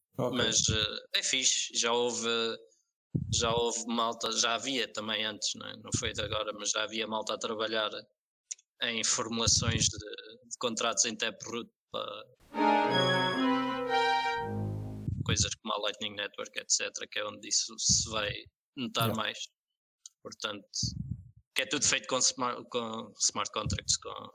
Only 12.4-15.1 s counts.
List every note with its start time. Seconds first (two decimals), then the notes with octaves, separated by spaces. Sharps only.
12.55 A3 D4 D#4 G#4 A#4
12.92 C3 F#3 G#6
13.38 C4 B4
13.87 A#4 G5
14.39 G#1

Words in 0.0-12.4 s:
Ok. Mas eh, é fixe, já houve, já houve malta, já havia também antes, não, é? não foi de agora, mas já havia malta a trabalhar em formulações de, de contratos em Taproot para